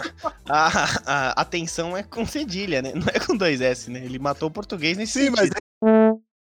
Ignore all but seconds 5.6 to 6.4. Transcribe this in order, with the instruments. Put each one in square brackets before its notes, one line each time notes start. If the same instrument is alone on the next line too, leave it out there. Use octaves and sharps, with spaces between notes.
[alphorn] A3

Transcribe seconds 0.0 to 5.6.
a, a atenção é com cedilha, né? Não é com dois S, né? Ele matou o português nesse Sim, mas sentido.